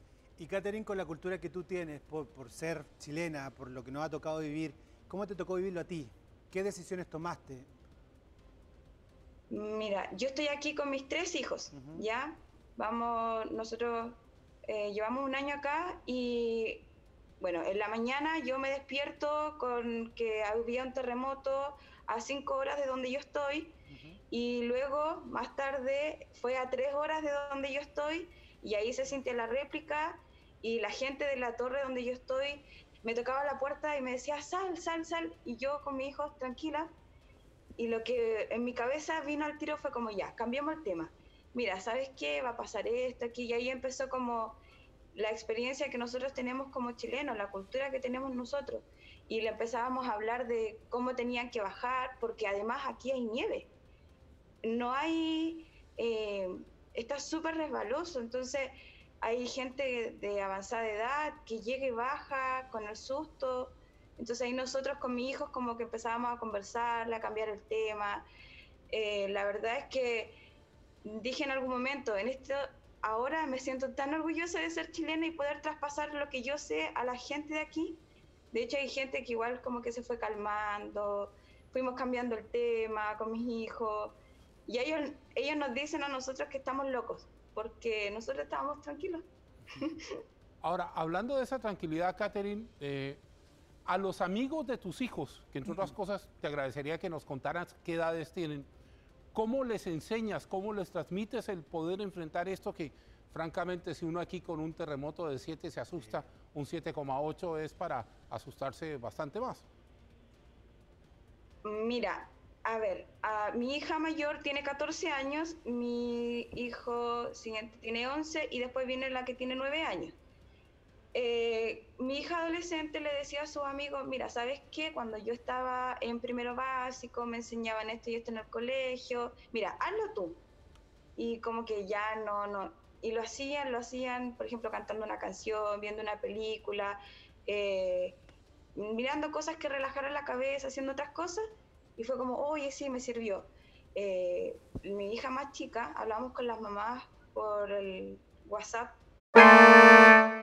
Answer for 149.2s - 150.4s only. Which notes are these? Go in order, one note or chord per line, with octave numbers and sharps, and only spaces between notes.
A3 A#3 A#4 D5 G#5 C6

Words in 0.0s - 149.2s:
Y Catherine, con la cultura que tú tienes, por, por, ser chilena, por lo que nos ha tocado vivir, ¿cómo te tocó vivirlo a ti? ¿Qué decisiones tomaste? Mira, yo estoy aquí con mis tres hijos, ¿ya? Vamos, nosotros eh, llevamos un año acá y bueno, en la mañana yo me despierto con que había un terremoto a cinco horas de donde yo estoy y luego más tarde fue a tres horas de donde yo estoy y ahí se sintió la réplica y la gente de la torre donde yo estoy me tocaba la puerta y me decía sal, sal, sal y yo con mi hijo tranquila y lo que en mi cabeza vino al tiro fue como ya, cambiamos el tema. Mira, ¿sabes qué? Va a pasar esto aquí y ahí empezó como la experiencia que nosotros tenemos como chilenos, la cultura que tenemos nosotros. Y le empezábamos a hablar de cómo tenían que bajar, porque además aquí hay nieve. No hay, eh, está súper resbaloso, entonces hay gente de avanzada edad que llega y baja con el susto. Entonces ahí nosotros con mis hijos como que empezábamos a conversar, a cambiar el tema. Eh, la verdad es que dije en algún momento, en esto ahora me siento tan orgullosa de ser chilena y poder traspasar lo que yo sé a la gente de aquí. De hecho, hay gente que igual como que se fue calmando, fuimos cambiando el tema con mis hijos. Y ellos, ellos nos dicen a nosotros que estamos locos, porque nosotros estábamos tranquilos. Ahora, hablando de esa tranquilidad, Catherine, eh, a los amigos de tus hijos, que entre otras cosas te agradecería que nos contaras qué edades tienen, ¿Cómo les enseñas, cómo les transmites el poder enfrentar esto que francamente si uno aquí con un terremoto de 7 se asusta, un 7,8 es para asustarse bastante más? Mira, a ver, mi hija mayor tiene 14 años, mi hijo siguiente tiene 11 y después viene la que tiene 9 años. Eh, mi hija adolescente le decía a sus amigos, mira, ¿sabes qué? Cuando yo estaba en primero básico me enseñaban esto y esto en el colegio, mira, hazlo tú. Y como que ya no, no, y lo hacían, lo hacían, por ejemplo, cantando una canción, viendo una película, eh, mirando cosas que relajaran la cabeza, haciendo otras cosas, y fue como, oye, sí, me sirvió. Eh, mi hija más chica, hablamos con las mamás por el WhatsApp